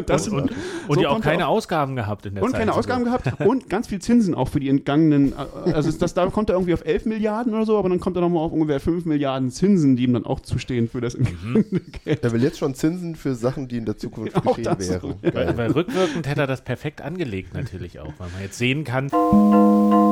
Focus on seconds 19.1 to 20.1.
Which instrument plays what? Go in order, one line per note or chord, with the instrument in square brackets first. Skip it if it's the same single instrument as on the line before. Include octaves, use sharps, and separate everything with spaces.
[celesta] D#4 B4 F5 C6
[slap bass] G#3
[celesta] D#4 B4 F5 C6
D#4 B4 F5 C6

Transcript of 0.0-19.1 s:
Das- und und, und so ja auch keine auf- Ausgaben gehabt in der Und Zeit. keine Ausgaben gehabt und ganz viel Zinsen auch für die entgangenen. äh, Also das, da kommt er irgendwie auf 11 Milliarden oder so, aber dann kommt er nochmal auf ungefähr 5 Milliarden Zinsen, die ihm dann auch zustehen für das entgangene Geld. Er will jetzt schon Zinsen für Sachen, die in der Zukunft Auch geschehen wären. Weil, weil rückwirkend hätte er das perfekt angelegt natürlich auch, weil man jetzt sehen kann,